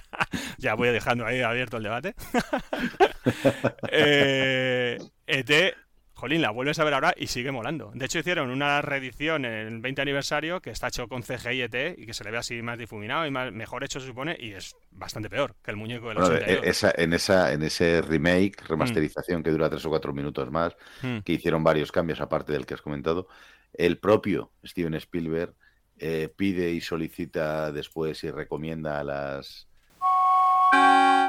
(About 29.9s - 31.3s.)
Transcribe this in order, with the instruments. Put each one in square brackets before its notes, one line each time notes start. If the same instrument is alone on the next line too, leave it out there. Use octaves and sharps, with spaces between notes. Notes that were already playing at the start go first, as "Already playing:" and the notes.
[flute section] F#5 C#6
[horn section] C#4 F#4 G5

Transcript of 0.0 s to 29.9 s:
ya voy dejando ahí abierto el debate. eh, ET jolín, la vuelves a ver ahora y sigue molando. De hecho, hicieron una reedición en el 20 aniversario que está hecho con CGI ET y que se le ve así más difuminado y más, mejor hecho, se supone, y es bastante peor que el muñeco de los en, esa, en ese remake, remasterización que dura tres o cuatro minutos más, hmm. que hicieron varios cambios aparte del que has comentado, el propio Steven Spielberg eh, pide y solicita después y recomienda a las